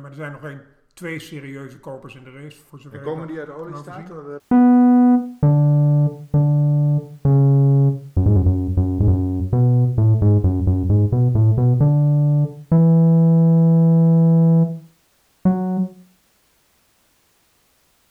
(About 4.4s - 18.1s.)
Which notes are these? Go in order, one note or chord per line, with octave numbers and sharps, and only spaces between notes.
B3
D3
D3
C#3
F#2
G#2
F#2
F#2
F#2
G#2
F#2
B2
A2
G#2
F#2
F#2
G#2
B2
A2
B2
D3
E3
F#3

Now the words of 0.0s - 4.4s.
Maar er zijn nog één, twee serieuze kopers in de race. Voor zover En komen die uit de oliestaat?